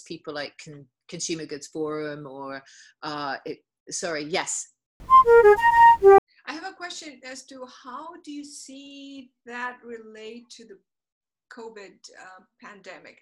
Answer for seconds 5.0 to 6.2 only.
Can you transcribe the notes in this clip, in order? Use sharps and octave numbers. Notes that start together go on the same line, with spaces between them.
C6
A#4
G#4
A#5
A#5
G4